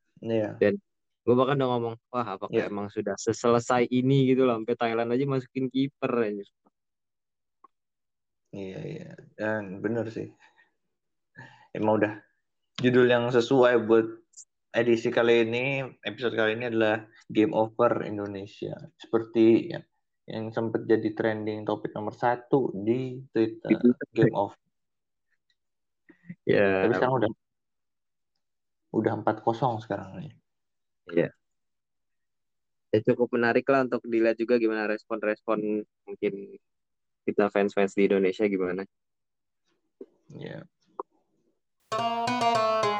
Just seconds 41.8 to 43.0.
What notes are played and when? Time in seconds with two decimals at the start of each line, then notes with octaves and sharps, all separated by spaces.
41.92 A3
41.98 A#3
42.27 B3
42.41 A#3
42.55 A3
42.83 G#3